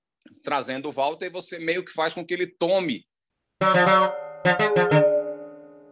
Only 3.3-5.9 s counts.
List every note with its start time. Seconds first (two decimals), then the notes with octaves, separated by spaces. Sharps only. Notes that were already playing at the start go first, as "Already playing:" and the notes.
3.61 F#3
3.74 F3
3.86 F#3
4.45 F3
4.59 G#3
4.76 F3
4.91 D3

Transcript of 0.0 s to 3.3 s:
trazendo o Walter e você meio que faz com que ele tome,